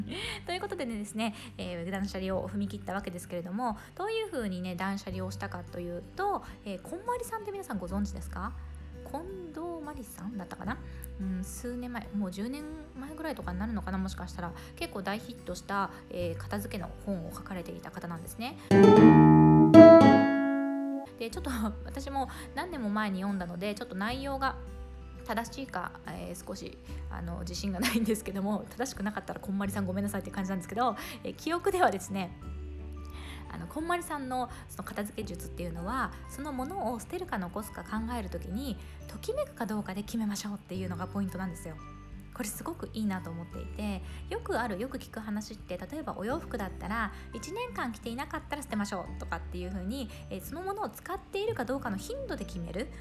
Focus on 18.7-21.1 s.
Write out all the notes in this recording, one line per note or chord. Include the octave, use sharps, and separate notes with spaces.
G3
A4
D#2
E4
C#4